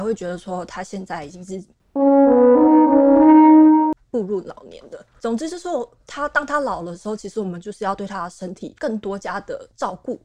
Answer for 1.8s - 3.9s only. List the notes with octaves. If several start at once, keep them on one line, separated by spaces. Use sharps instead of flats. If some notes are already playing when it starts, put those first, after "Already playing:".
C#4
B3
D#4
C#4
D#4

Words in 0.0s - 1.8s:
还会觉得说，他现在已经是。